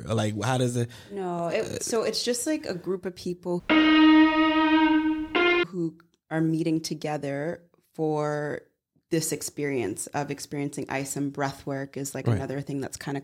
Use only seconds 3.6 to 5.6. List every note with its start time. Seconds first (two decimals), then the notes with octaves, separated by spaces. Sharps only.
3.71 D#4
5.36 F4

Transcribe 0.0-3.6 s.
Or like how does it No, it, so it's just like a group of people